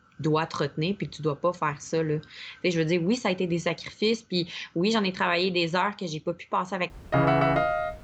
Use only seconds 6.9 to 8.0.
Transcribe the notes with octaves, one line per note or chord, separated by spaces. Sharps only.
C#2 C#3 E3 D#5 F5
E5 F#5
E5 F#5
D#5 F5